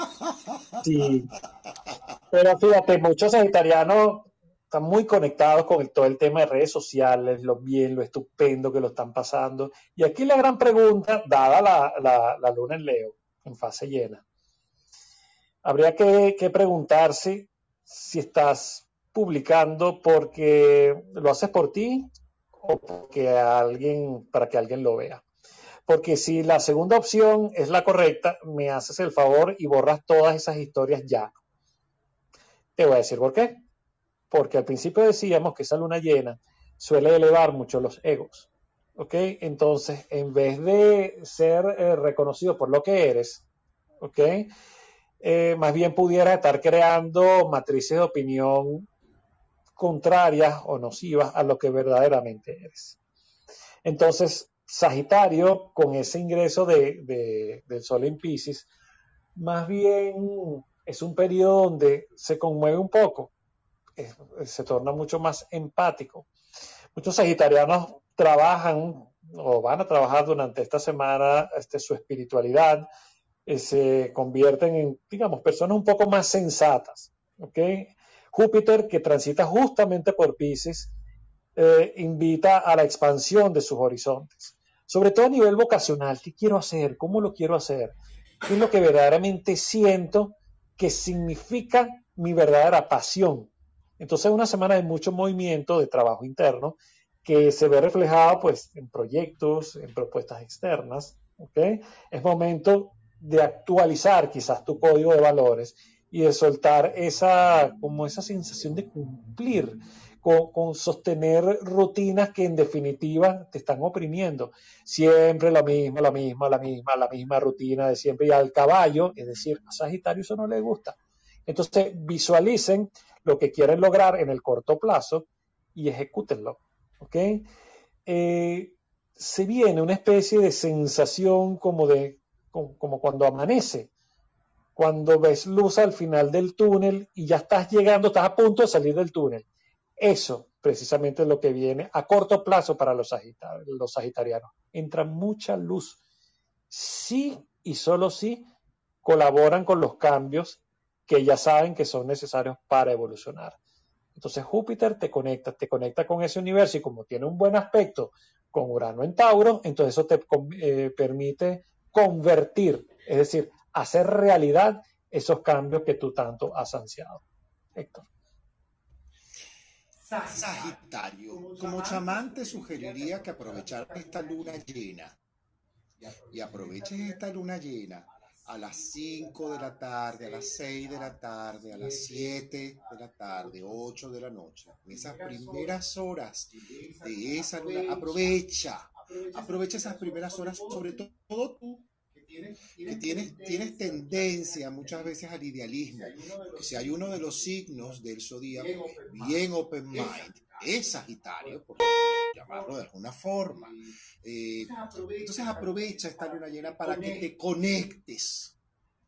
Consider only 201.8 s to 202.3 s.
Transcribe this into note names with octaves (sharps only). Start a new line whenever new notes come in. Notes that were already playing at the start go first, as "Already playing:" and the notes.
Already playing: A#4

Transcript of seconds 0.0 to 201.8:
Sí. Pero fíjate, muchos sagitarianos están muy conectados con todo el tema de redes sociales, lo bien, lo estupendo que lo están pasando. Y aquí la gran pregunta, dada la, la, luna en Leo, en fase llena, habría que, que preguntarse si estás publicando porque lo haces por ti o porque alguien, para que alguien lo vea. Porque si la segunda opción es la correcta, me haces el favor y borras todas esas historias ya. Te voy a decir por qué. Porque al principio decíamos que esa luna llena suele elevar mucho los egos. ¿ok? Entonces, en vez de ser eh, reconocido por lo que eres, ¿ok? Eh, más bien pudiera estar creando matrices de opinión contrarias o nocivas a lo que verdaderamente eres. Entonces, Sagitario, con ese ingreso de, del Sol en Pisces, más bien es un periodo donde se conmueve un poco, se torna mucho más empático. Muchos sagitarianos trabajan o van a trabajar durante esta semana este, su espiritualidad, eh, se convierten en, digamos, personas un poco más sensatas. Júpiter, que transita justamente por Pisces, eh, invita a la expansión de sus horizontes, sobre todo a nivel vocacional. ¿Qué quiero hacer? ¿Cómo lo quiero hacer? ¿Qué es lo que verdaderamente siento que significa mi verdadera pasión? Entonces, es una semana de mucho movimiento, de trabajo interno, que se ve reflejado pues, en proyectos, en propuestas externas. Es momento de actualizar quizás tu código de valores y de soltar esa, como esa sensación de cumplir, con, sostener rutinas que en definitiva te están oprimiendo. Siempre lo mismo, la misma, la misma, la misma rutina de siempre. Y al caballo, es decir, a Sagitario eso no le gusta. Entonces visualicen lo que quieren lograr en el corto plazo y ejecútenlo. ¿Ok? Eh, se viene una especie de sensación como de como, cuando amanece, cuando ves luz al final del túnel y ya estás llegando, estás a punto de salir del túnel. Eso precisamente es lo que viene a corto plazo para los, los sagitarianos. Entra mucha luz. Sí y solo sí colaboran con los cambios que ya saben que son necesarios para evolucionar. Entonces Júpiter te conecta, te conecta con ese universo y como tiene un buen aspecto con Urano en Tauro, entonces eso te eh, permite convertir, es decir, hacer realidad esos cambios que tú tanto has ansiado. Héctor. Sagitario, como chamán te sugeriría que aprovecharas esta luna llena y aproveches esta luna llena a las 5 de la tarde, a las 6 de la tarde, a las 7 de la tarde, 8 de la noche, en esas primeras horas de esa luna, aprovecha, aprovecha esas primeras horas, sobre todo tú que tienes, tienes tendencia muchas veces al idealismo, porque si hay uno de los signos del zodíaco bien open mind, es Sagitario, por